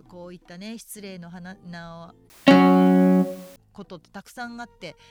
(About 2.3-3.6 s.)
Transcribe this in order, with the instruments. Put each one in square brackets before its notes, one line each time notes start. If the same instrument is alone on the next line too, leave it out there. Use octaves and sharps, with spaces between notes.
[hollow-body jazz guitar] F#3 C#4